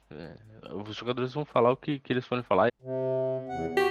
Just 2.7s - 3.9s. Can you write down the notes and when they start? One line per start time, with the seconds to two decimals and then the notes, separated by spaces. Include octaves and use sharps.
2.82 C3
3.49 E2 F#5
3.77 F#4 G4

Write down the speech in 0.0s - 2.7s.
É, os jogadores vão falar o que, que eles podem falar.